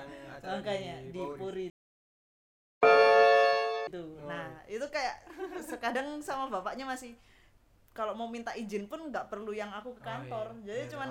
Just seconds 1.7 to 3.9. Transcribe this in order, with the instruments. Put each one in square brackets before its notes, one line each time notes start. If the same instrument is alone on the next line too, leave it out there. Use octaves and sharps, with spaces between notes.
[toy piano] A4 [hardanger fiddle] C#5 A5 [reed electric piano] F5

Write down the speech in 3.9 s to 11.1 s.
itu. Oh. nah itu kayak sekadang sama bapaknya masih kalau mau minta izin pun nggak perlu yang aku ke Oh, kantor iya. jadi Iya, cuman